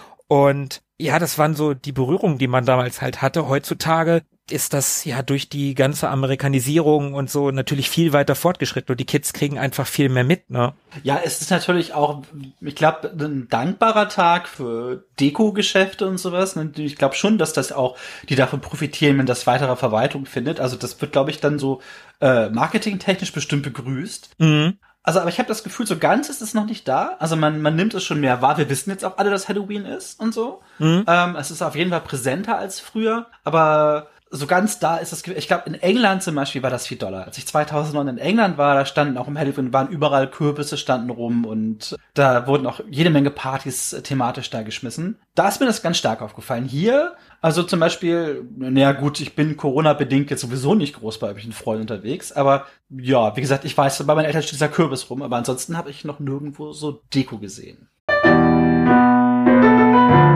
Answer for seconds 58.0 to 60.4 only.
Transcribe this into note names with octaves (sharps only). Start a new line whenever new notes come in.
D5
E2 B2 G3 D5
B2 B3
B2 B3 C5
A4
A4
B4
D2 D3 F3 B4